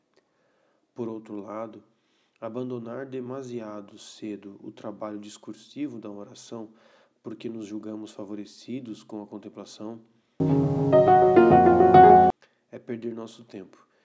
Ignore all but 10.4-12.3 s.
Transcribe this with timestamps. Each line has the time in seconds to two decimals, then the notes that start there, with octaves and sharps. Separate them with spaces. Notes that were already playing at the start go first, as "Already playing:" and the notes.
Already playing: F#2 D#3
10.50 C#3
10.63 C#3
10.78 C#3
10.92 F#3 D#5
11.07 F#3 F#4
11.22 F#3
11.36 A#3 F4
11.50 F2 F#4
11.65 F#3 F4
11.80 F#3 F#4
11.94 F2 F#4
12.03 G#4
12.09 G#3 F#4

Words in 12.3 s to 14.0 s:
é perder nosso tempo